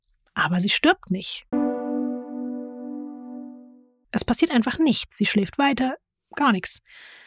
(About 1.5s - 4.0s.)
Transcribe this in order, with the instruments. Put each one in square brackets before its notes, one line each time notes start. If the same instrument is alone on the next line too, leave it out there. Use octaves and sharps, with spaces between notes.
[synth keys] B3 D4